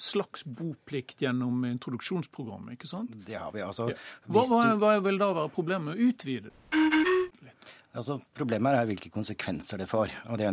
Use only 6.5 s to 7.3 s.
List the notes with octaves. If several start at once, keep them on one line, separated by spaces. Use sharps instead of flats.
D#4
D#4
F#4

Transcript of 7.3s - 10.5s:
det litt? Altså, problemet er hvilke konsekvenser det får. og det er